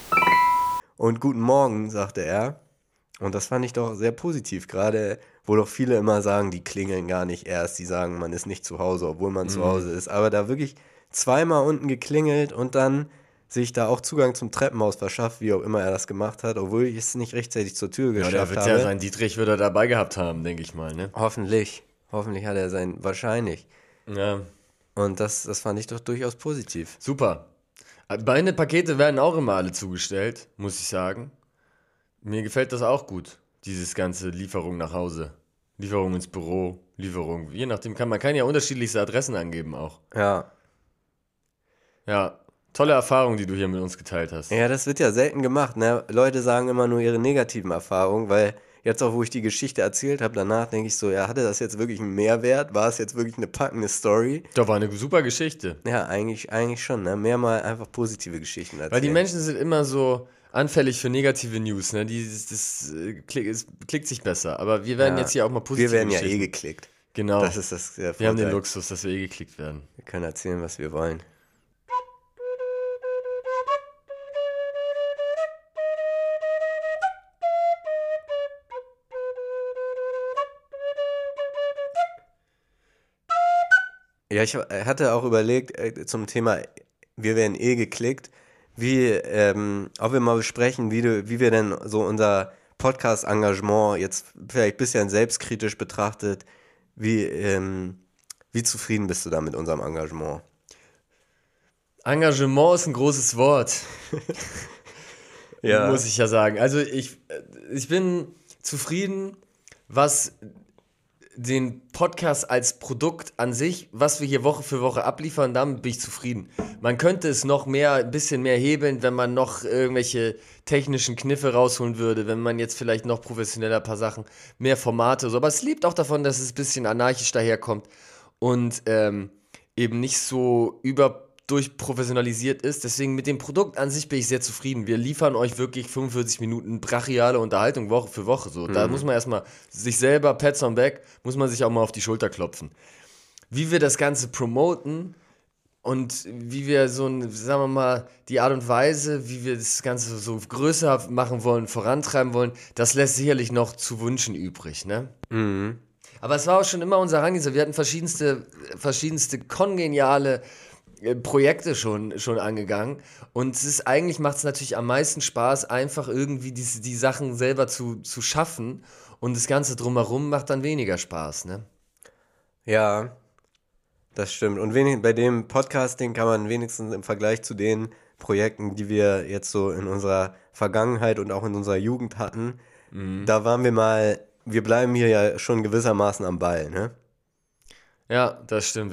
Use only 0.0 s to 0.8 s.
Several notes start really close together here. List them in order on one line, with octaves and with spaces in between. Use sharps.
E6 D7 B5 B6 C7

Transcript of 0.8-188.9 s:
und guten Morgen, sagte er. Und das fand ich doch sehr positiv, gerade wo doch viele immer sagen, die klingeln gar nicht erst, die sagen, man ist nicht zu Hause, obwohl man zu Hause ist. Aber da wirklich zweimal unten geklingelt und dann sich da auch Zugang zum Treppenhaus verschafft, wie auch immer er das gemacht hat, obwohl ich es nicht rechtzeitig zur Tür Ja, der geschafft wird habe. ja sein Dietrich wird er dabei gehabt haben, denke ich mal, ne? Hoffentlich. Hoffentlich hat er sein, wahrscheinlich. Ja. Und das, das fand ich doch durchaus positiv. Super. Meine Pakete werden auch immer alle zugestellt, muss ich sagen. Mir gefällt das auch gut, dieses ganze Lieferung nach Hause. Lieferung ins Büro, Lieferung, je nachdem kann man kann ja unterschiedlichste Adressen angeben auch. Ja. Ja, tolle Erfahrung, die du hier mit uns geteilt hast. Ja, das wird ja selten gemacht. Ne? Leute sagen immer nur ihre negativen Erfahrungen, weil jetzt auch, wo ich die Geschichte erzählt habe, danach denke ich so, ja, hatte das jetzt wirklich einen Mehrwert? War es jetzt wirklich eine packende Story? Da war eine super Geschichte. Ja, eigentlich, eigentlich schon. Ne? Mehr mal einfach positive Geschichten erzählen. Weil die Menschen sind immer so anfällig für negative News, ne? Die, das, das, äh, klick, es klickt sich besser. Aber wir werden Ja. jetzt hier auch mal positive Wir werden ja eh geklickt. Genau. Das ist das wir haben den. Luxus, dass wir eh geklickt werden. Wir können erzählen, was wir wollen. Ja, ich hatte auch überlegt äh, zum Thema, wir werden eh geklickt, wie, ähm, ob wir mal besprechen, wie, du, wie wir denn so unser Podcast-Engagement jetzt vielleicht ein bisschen selbstkritisch betrachtet, wie, ähm, wie zufrieden bist du da mit unserem Engagement? Engagement ist ein großes Wort. muss ich ja sagen. Also ich, äh, ich bin zufrieden, was den Podcast als Produkt an sich, was wir hier Woche für Woche abliefern, damit bin ich zufrieden. Man könnte es noch mehr, ein bisschen mehr hebeln, wenn man noch irgendwelche technischen Kniffe rausholen würde, wenn man jetzt vielleicht noch professioneller paar Sachen, mehr Formate, so. Aber es lebt auch davon, dass es ein bisschen anarchisch daherkommt und ähm, eben nicht so über durchprofessionalisiert ist. Deswegen mit dem Produkt an sich bin ich sehr zufrieden. Wir liefern euch wirklich 45 Minuten brachiale Unterhaltung Woche für Woche. So, da muss man erstmal sich selber, Pets on Back, muss man sich auch mal auf die Schulter klopfen. Wie wir das Ganze promoten und wie wir so ein, sagen wir mal, die Art und Weise, wie wir das Ganze so größer machen wollen, vorantreiben wollen, das lässt sicherlich noch zu wünschen übrig, ne? Aber es war auch schon immer unser Herangehensweise. Wir hatten verschiedenste, verschiedenste kongeniale Projekte schon, schon angegangen. Und es ist eigentlich macht es natürlich am meisten Spaß, einfach irgendwie diese, die Sachen selber zu, zu schaffen. Und das Ganze drumherum macht dann weniger Spaß, ne? Ja, das stimmt. Und wenig, bei dem Podcasting kann man wenigstens im Vergleich zu den Projekten, die wir jetzt so in unserer Vergangenheit und auch in unserer Jugend hatten, da waren wir mal, wir bleiben hier ja schon gewissermaßen am Ball, ne? Ja, das stimmt.